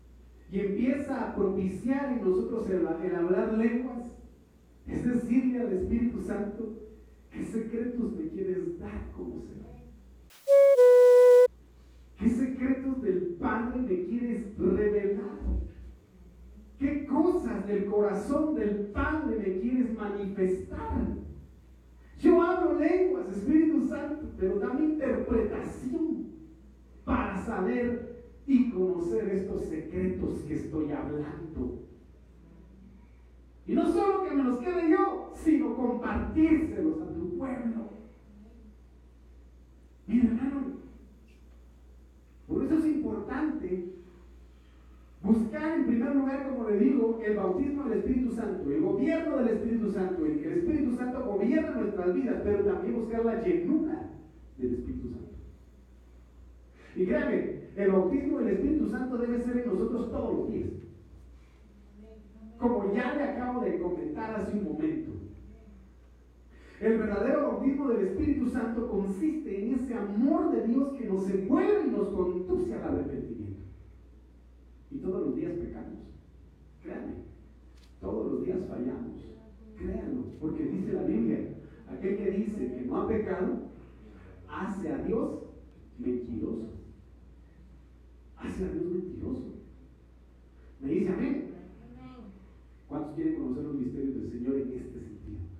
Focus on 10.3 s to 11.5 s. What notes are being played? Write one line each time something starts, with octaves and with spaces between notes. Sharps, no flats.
C#5
B4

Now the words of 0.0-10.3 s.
y empieza a propiciar en nosotros el, hablar lenguas. Es decirle al Espíritu Santo, ¿qué secretos me quieres dar como ser?